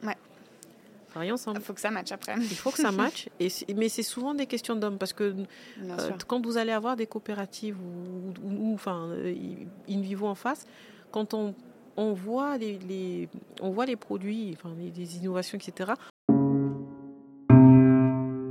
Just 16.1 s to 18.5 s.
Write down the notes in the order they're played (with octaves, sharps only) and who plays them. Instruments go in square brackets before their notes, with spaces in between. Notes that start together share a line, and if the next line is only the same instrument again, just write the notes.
[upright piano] C#3
C3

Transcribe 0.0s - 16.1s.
Ouais. Travaillez ensemble. Il faut que ça matche après. Il faut que ça matche. Et mais c'est souvent des questions d'hommes. Parce que euh, quand vous allez avoir des coopératives ou, ou, enfin, euh, in vivo en face, quand on on voit les, on voit les produits, enfin, les, innovations, etc.